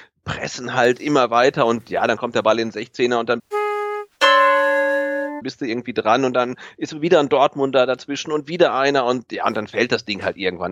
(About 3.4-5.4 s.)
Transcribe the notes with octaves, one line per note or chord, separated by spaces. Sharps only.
G#4
D4 C#5 C6 E6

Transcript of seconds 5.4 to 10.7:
bist du irgendwie dran und dann ist wieder ein Dortmunder dazwischen und wieder einer und ja, und dann fällt das Ding halt irgendwann.